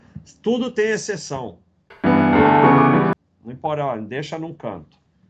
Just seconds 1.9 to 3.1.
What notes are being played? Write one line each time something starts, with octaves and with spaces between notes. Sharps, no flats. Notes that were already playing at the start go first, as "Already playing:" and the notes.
G2 E3 B3
E2 D3 A3
C#3 E3 B3 C#6
D6
E3 G3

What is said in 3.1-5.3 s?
Não importa, deixa num canto.